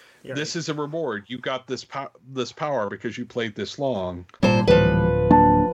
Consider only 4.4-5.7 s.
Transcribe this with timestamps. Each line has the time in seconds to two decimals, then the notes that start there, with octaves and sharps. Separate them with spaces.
4.43 G#1 A#2 G3 A#3 C5 A5
4.68 D1 A#2 E3 F3 G3 B4
5.31 F#3 A#3 D4 A5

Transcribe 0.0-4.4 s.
Yeah. this is a reward. You got this po- this power because you played this long.